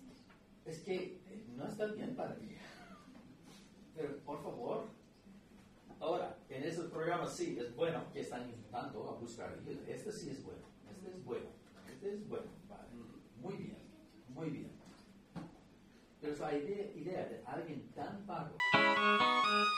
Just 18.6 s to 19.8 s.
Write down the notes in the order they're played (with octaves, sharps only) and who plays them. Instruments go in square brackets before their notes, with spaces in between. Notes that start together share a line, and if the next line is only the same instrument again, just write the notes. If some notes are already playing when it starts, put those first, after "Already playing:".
Already playing: [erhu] B5
[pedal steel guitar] G#3 C#4 E4
[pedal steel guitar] G#3 [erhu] C#6
[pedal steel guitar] B3 D#4
[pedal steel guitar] G#3 [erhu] D#6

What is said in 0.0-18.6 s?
Es que no está bien para mí. Pero por favor. Ahora, en esos programas sí es bueno que están intentando buscar. Este sí es bueno. Este es bueno. Este es bueno. Vale. Muy bien. Muy bien. Pero esa idea, idea de alguien tan vago